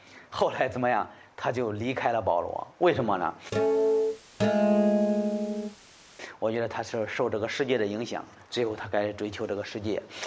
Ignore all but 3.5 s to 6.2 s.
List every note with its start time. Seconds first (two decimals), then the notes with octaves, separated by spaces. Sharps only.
3.52 A3 C#4
4.40 G#3 A3 F4